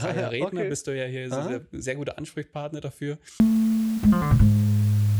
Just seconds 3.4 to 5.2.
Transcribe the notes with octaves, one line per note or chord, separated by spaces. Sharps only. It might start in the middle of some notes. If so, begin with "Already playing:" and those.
Already playing: A3
G#3
F3
D3
A2
G#2